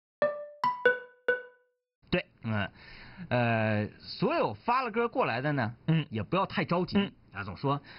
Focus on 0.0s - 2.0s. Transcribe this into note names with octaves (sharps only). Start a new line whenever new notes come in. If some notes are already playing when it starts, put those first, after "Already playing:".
D5
B5
B4
B4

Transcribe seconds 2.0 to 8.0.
对，嗯，呃，所有发了歌过来的呢，嗯。也不要太着急。嗯啊，总说，